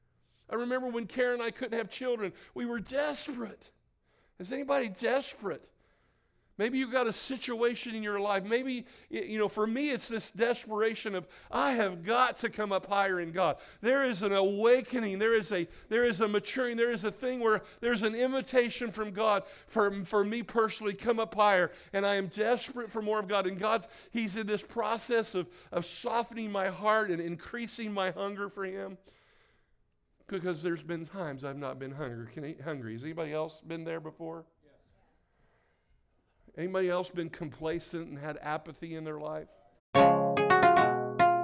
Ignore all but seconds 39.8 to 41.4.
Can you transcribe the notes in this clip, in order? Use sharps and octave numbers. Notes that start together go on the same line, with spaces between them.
C#3 F3 G#3 C#5
G#4
F#4
F4
B2 G#3 F#4
F4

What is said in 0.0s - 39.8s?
I remember when Karen and I couldn't have children, we were desperate. Is anybody desperate? Maybe you've got a situation in your life. Maybe, you know, for me, it's this desperation of, I have got to come up higher in God. There is an awakening. There is a, there is a maturing. There is a thing where there's an invitation from God for, for me personally, come up higher. And I am desperate for more of God. And God's, He's in this process of, of softening my heart and increasing my hunger for Him. Because there's been times I've not been hungry. Can, hungry. Has anybody else been there before? Anybody else been complacent and had apathy in their life?